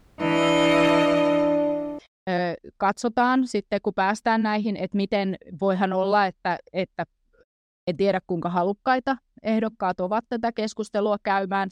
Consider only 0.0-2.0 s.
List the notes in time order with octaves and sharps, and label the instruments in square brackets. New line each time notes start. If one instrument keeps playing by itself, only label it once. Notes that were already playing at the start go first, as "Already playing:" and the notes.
[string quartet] E3 D#5 [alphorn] D4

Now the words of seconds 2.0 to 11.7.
Ö, katsotaan sitten, kun päästään näihin, että miten voihan olla, että, että en tiedä kuinka halukkaita ehdokkaat ovat tätä keskustelua käymään.